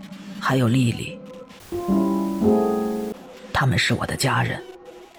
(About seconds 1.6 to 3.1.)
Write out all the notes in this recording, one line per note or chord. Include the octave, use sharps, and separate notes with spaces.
F4
G3 C#4 E4
A3 C4 F#4 G#4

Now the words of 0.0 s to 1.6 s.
还有丽丽，